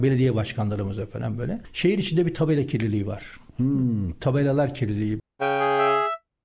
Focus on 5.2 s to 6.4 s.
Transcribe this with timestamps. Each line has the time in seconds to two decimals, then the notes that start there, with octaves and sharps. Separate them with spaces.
5.41 C#3 G5
5.60 G#4
5.79 E5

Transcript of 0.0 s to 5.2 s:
Belediye başkanlarımıza falan böyle. Şehir içinde bir tabela kirliliği var. Hmm. Tabelalar kirliliği.